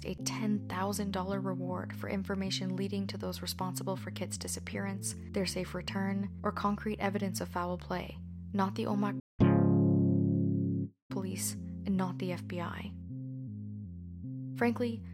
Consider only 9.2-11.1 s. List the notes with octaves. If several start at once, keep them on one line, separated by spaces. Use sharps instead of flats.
G#2 C#3 F3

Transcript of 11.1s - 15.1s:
police and not the FBI. Frankly,